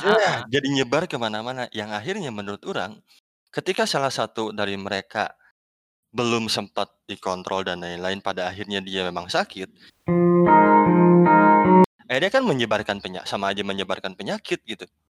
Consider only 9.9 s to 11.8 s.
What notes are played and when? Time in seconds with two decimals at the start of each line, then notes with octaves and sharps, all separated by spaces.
10.08 F3
10.46 G#3 D#4 A#4
10.86 F3
11.26 G#3 D#4 A#4
11.65 F#3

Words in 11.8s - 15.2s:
akhirnya kan menyebarkan penya sama aja menyebarkan penyakit gitu.